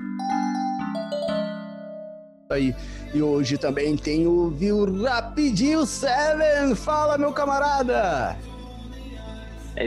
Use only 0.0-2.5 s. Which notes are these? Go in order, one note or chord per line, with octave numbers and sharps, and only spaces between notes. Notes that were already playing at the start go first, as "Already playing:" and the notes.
Already playing: G3 B3 D4
G5
G3 B3 D4 G#5
G#5
G5
F3 G#3 C#4
E5
D5
E5
F3 G#3 C#4 D#5